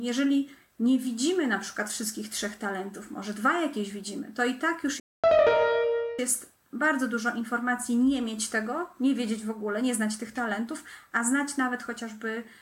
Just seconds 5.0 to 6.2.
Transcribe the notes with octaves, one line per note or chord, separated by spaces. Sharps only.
E5
D#5
D5
A#4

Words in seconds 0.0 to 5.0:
Jeżeli nie widzimy na przykład wszystkich trzech talentów, może dwa jakieś widzimy, to i tak już